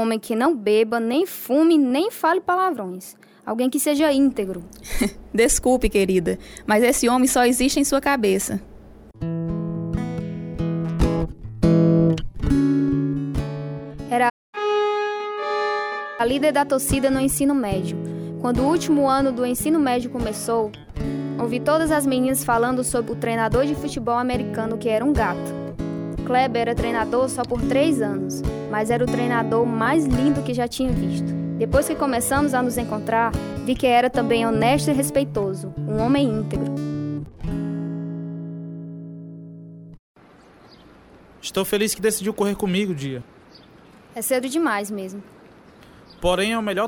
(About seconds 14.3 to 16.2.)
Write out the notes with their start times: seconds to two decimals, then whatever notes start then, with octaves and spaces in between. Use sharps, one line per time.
14.55 G#4
15.39 G#4 D5